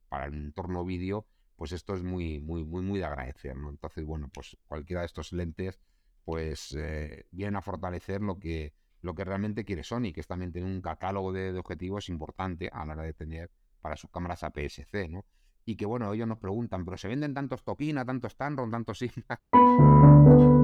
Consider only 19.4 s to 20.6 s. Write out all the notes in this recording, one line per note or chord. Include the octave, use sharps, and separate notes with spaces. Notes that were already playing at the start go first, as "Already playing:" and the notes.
B3 B5
D2
D3
B3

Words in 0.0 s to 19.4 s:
para el entorno vídeo, pues esto es muy, muy, muy, muy de agradecer, ¿no? Entonces, bueno, pues cualquiera de estos lentes, pues eh, vienen a fortalecer lo que, lo que realmente quiere Sony, que es también tener un catálogo de, de objetivos importante a la hora de tener para sus cámaras APS-C, ¿no? y que bueno, ellos nos preguntan, pero se venden tantos Tokina, tantos Tamron, tantos Sigma,